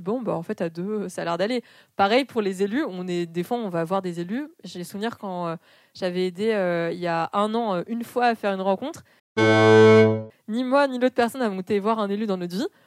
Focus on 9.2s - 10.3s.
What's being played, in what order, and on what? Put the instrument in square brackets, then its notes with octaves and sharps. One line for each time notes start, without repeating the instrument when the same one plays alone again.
[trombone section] A2 [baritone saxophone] A3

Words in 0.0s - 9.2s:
bon bah en fait à deux ça a l'air d'aller. Pareil pour les élus, on est des fois on va voir des élus. J'ai souvenir quand euh, j'avais aidé il y a un an une fois à faire une rencontre,